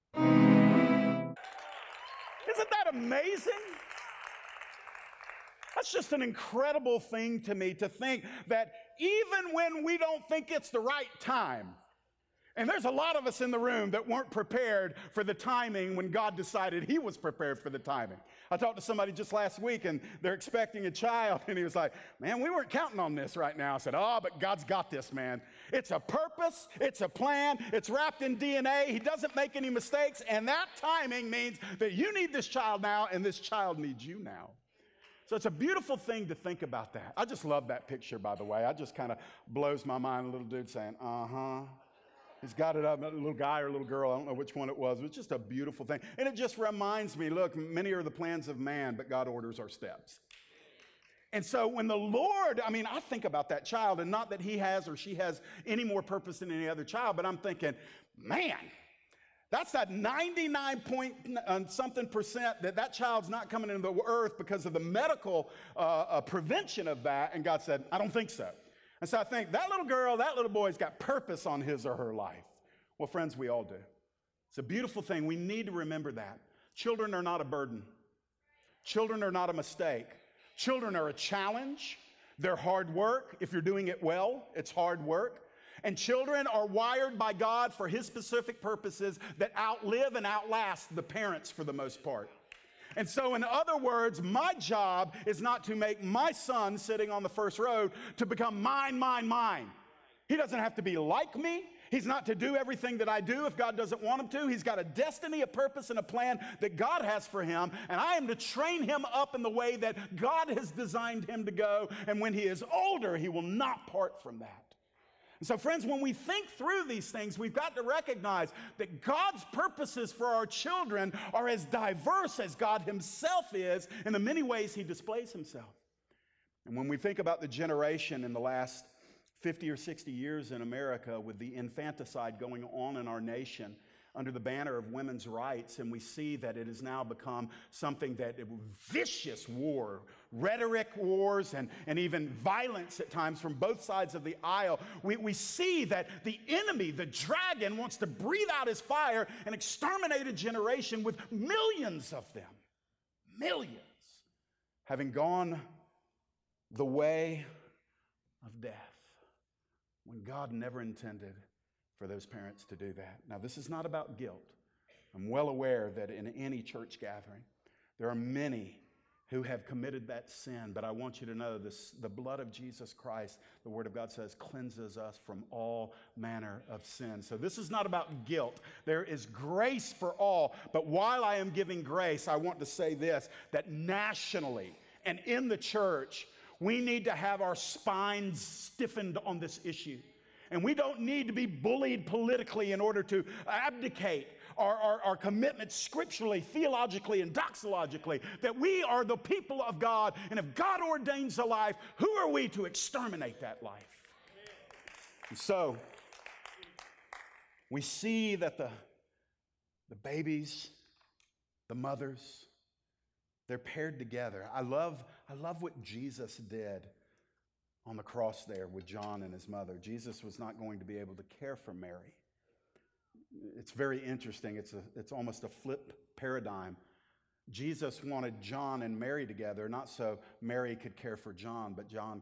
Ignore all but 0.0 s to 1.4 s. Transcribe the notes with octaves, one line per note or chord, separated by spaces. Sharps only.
C3 E3 G#3 B3 D#4
E4